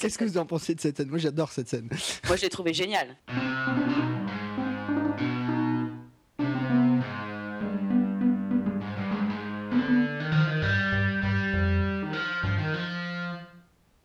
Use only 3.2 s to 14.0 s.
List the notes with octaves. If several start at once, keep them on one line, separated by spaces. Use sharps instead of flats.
B2
C3 C4
B2 C4
C3 D4
B2
C3 D4
B2 D#4
G2
G#2
G#2 C4
D4
D#4
D4
B2
D#4
C3 D4
C4
B3
G#2
G2 G#3
B3
B3
B3
G#3
G#2
G2
G#2 G#3
G2
G#2
D3 B3
C4
B3
D#3
D#3 F3
D#3
G2 G3
G2
G2 G3
F2
D#3
F3
G2 F3
D#3
F3